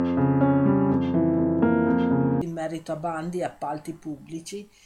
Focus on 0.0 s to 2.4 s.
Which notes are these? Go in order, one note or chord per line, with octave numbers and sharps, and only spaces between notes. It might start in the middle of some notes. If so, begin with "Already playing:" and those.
Already playing: F2
C#3
C#4
G3
F2
E3
F2
A#3
F2
C#3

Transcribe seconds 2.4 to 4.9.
in merito a bandi e appalti pubblici,